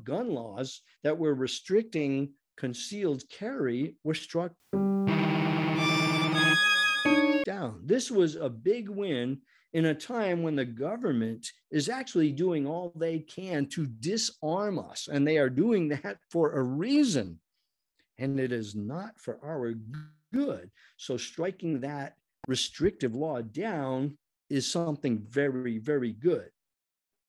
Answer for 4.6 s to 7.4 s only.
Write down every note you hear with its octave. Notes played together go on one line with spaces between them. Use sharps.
G3
D#3 E3
D6 A6
D#6 G#6
D4 D#4 C#5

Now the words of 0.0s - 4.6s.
gun laws that were restricting concealed carry were struck